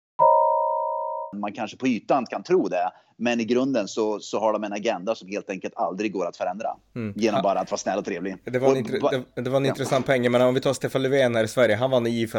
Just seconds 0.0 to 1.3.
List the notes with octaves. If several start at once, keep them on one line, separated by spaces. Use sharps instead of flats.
C5 C#5 D#5 A#5 B5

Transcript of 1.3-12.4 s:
Man kanske på ytan kan tro det, men i grunden så, så har de en agenda som helt enkelt aldrig går att förändra mm. genom bara att vara snäll och trevlig. Det var en, och, det, det, var en ja. intressant poäng, men om vi tar Stefan Löfven här i Sverige, han var naiv för